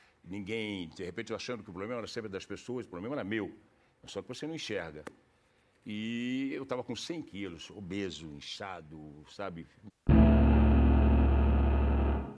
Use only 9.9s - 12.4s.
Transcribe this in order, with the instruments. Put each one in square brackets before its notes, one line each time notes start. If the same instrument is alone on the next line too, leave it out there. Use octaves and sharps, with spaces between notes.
[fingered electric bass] C#2 A2 E3